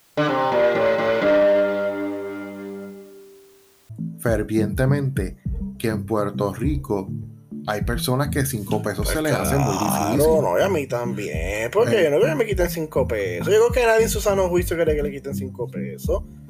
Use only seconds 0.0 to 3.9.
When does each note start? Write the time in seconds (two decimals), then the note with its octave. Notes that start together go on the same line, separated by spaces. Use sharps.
0.17 D3
0.29 C3
0.52 A#2
0.75 A2
0.98 A2
1.22 G2